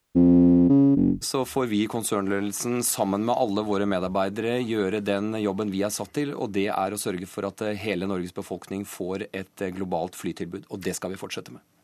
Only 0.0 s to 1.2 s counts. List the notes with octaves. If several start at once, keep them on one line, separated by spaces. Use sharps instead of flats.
F2
C#3
F#1